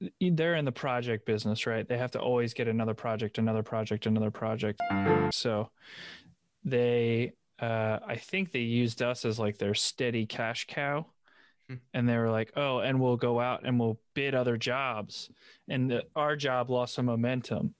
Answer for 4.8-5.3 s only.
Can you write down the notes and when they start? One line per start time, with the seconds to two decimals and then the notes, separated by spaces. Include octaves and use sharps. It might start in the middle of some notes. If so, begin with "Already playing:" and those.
Already playing: F5
4.90 G2
5.06 D3 F3 A3